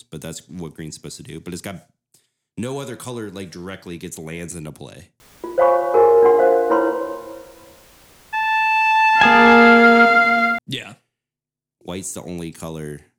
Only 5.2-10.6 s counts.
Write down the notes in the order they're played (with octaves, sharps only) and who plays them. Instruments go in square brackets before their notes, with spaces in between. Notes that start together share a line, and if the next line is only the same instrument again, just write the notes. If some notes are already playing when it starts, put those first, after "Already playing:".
[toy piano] F4
C5 C#5 F5 G#5 B5 C#6
F#4 G#4 A#4 G#5
D4 F4 F#5 C6
C5 F5
E4 B4 C#5 B5 C6
[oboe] A5
[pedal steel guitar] A#3 G#4 G#5 [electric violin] F5